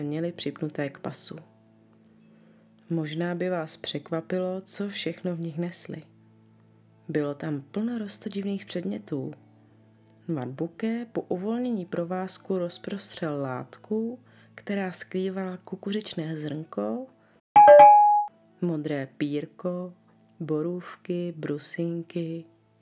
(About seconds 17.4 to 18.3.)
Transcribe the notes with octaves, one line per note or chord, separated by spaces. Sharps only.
G#5
D5
G#5